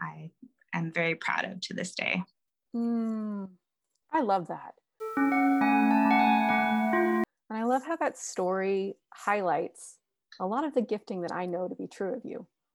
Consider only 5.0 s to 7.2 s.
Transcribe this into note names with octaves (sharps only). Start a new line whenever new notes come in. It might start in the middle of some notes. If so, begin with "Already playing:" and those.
Already playing: A4
C#4
F#5
A3 G#5
A5
A3
F#5
G#5
A3 F#5
F4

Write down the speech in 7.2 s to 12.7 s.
And I love how that story highlights a lot of the gifting that I know to be true of you.